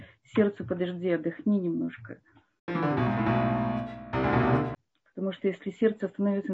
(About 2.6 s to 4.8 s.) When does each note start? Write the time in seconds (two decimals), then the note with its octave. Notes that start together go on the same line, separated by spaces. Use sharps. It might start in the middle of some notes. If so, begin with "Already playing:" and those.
2.68 F3
2.75 E3
2.83 D3
2.90 C3
2.97 B1 B2
3.06 G#2
3.17 A2
3.26 B1 B2
4.13 C2 C3
4.23 D2 D3
4.33 B1 B2
4.43 C2 C3
4.53 D3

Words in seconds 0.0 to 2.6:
сердцу, подожди, отдохни немножко.